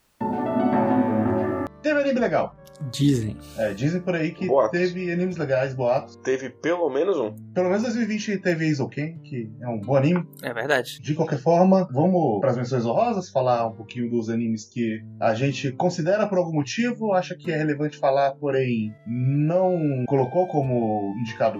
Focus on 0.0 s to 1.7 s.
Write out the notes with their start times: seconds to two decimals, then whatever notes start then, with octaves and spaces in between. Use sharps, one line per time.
0.20 B1 A5
0.33 D4 F#5
0.46 E5
0.55 B2 F#5
0.72 A1 A5
0.90 B3
1.08 A2
1.25 F#2
1.43 D4